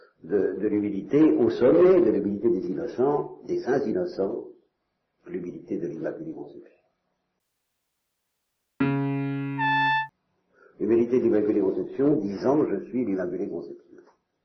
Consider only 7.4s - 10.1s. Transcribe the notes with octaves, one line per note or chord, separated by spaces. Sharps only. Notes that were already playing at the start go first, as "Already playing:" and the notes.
C#3
A5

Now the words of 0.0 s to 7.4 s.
de, de l'humilité, au sommet de l'humilité des innocents, des saints innocents, l'humilité de l'Immaculée Conception.